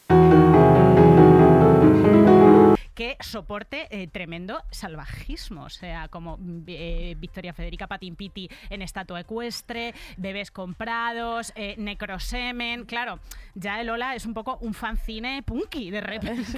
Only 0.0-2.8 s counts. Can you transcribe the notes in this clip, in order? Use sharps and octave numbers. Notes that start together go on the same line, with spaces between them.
E2 F#4
D#3 F#4
C3 G#4
F#3
E2 G#4
D#3 F#4
C3 G#4
F#3 A4
G#2
G#3
E4
E3 F#4
G#4
G#2
A4